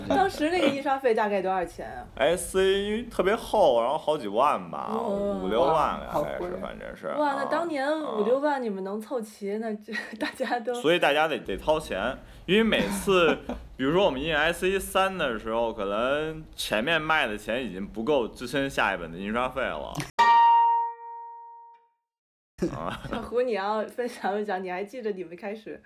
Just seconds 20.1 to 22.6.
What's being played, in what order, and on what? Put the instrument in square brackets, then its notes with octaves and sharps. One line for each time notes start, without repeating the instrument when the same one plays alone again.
[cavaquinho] A#4 A#5 D6